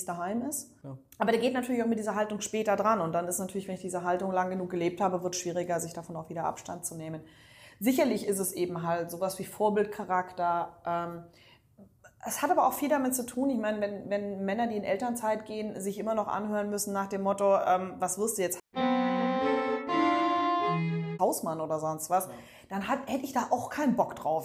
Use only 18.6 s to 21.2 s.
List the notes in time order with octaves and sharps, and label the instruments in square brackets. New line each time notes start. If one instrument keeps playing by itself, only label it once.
[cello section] F#3 B3 [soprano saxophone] C4
[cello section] B3 C#4 A4
[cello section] D4 E4 F5 [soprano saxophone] F4
[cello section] E3 G#4